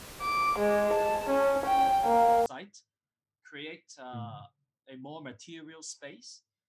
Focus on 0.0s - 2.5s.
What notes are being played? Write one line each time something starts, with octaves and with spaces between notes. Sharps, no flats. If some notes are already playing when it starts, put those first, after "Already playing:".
D6
G#3
A5
C#4
G5
A#3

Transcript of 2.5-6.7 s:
site, create uh, a more material space,